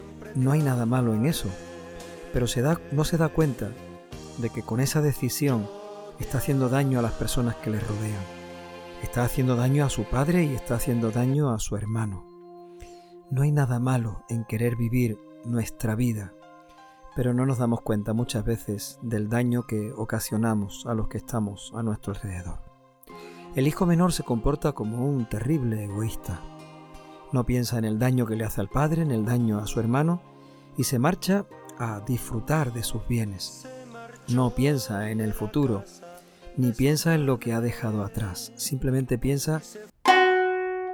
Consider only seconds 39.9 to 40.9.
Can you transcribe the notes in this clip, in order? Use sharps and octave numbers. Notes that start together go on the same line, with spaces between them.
F#4 C6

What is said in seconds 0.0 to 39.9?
No hay nada malo en eso. Pero no se da cuenta de que con esa decisión está haciendo daño a las personas que le rodean. Está haciendo daño a su padre y está haciendo daño a su hermano. No hay nada malo en querer vivir nuestra vida, pero no nos damos cuenta muchas veces del daño que ocasionamos a los que estamos a nuestro alrededor. El hijo menor se comporta como un terrible egoísta. No piensa en el daño que le hace al padre, en el daño a su hermano, y se marcha a disfrutar de sus bienes. No piensa en el futuro, ni piensa en lo que ha dejado atrás, simplemente piensa